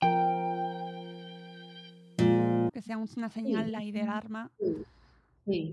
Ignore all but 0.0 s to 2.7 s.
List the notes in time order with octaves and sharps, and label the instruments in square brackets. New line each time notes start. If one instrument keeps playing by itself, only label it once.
[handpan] F3 A#4 [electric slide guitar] G5
[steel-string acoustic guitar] A#2 [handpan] F3 G#3 F4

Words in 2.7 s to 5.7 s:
Que sea una señal ahí de alarma. Sí.